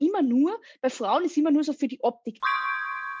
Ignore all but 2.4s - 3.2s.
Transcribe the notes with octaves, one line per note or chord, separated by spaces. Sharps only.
C6 C#6 D#6 G6 G#6 D7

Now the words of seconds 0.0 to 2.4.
immer nur, bei Frauen ist immer nur so für die Optik.